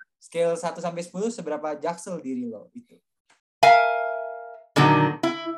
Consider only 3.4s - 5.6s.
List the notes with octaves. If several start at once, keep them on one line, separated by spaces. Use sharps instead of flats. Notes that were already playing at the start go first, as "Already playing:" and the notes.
A#4 E5 F5 G#5
A#2 D3 D#3 F#3
E4